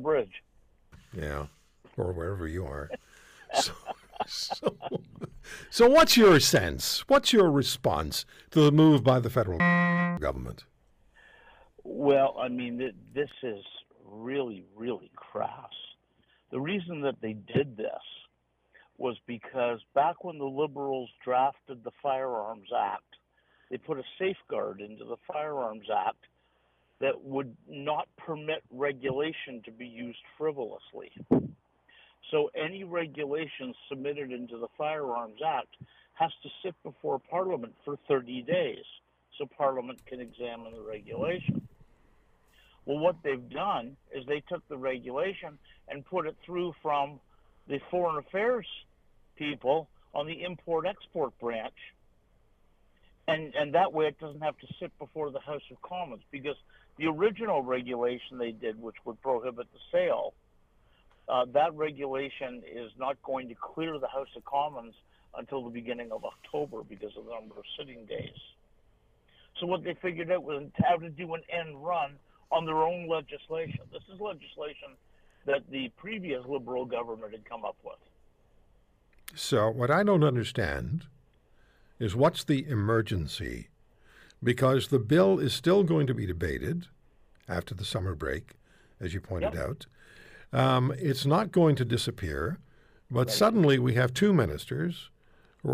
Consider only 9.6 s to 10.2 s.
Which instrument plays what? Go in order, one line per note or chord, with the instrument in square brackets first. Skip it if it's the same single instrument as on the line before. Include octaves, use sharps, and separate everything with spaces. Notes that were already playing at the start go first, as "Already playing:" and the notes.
Already playing: [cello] F3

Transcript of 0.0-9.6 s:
bridge. Yeah, or wherever you are. so, so, so, what's your sense? What's your response to the move by the federal